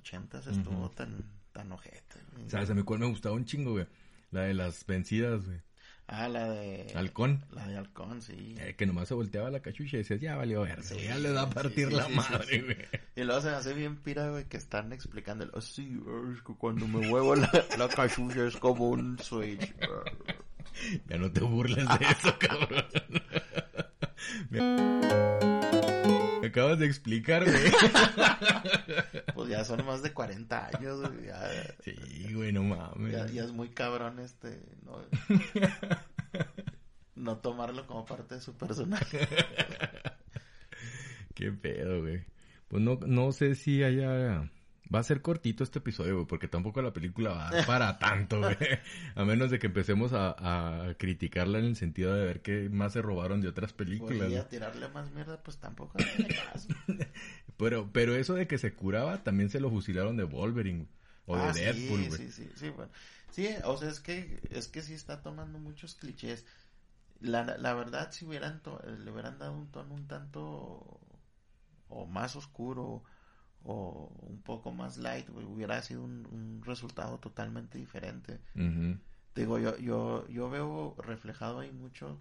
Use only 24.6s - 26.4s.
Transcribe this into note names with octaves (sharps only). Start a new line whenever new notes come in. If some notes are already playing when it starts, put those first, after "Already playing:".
Already playing: B3
G#3
D#4
G#2 C#4
G#3
D#4
G#2 E4
E4
F#4
G#3 B4
A4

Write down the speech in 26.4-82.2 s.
acabas de explicar, güey. Pues ya son más de 40 años, güey. Ya, sí, güey, no mames. Ya, ya, es muy cabrón este, ¿no? no tomarlo como parte de su personaje. Qué pedo, güey. Pues no, no sé si haya... Va a ser cortito este episodio, güey, porque tampoco la película va para tanto, güey. A menos de que empecemos a, a, criticarla en el sentido de ver qué más se robaron de otras películas. Y a tirarle más mierda, pues tampoco pero, pero eso de que se curaba, también se lo fusilaron de Wolverine, O de ah, Deadpool, güey. Sí, sí, sí, bueno. Sí, o sea, es que, es que sí está tomando muchos clichés la, la verdad, si hubieran le hubieran dado un tono un tanto o más oscuro o un poco más light, hubiera sido un, resultado totalmente diferente. Digo, yo, yo, yo veo reflejado ahí mucho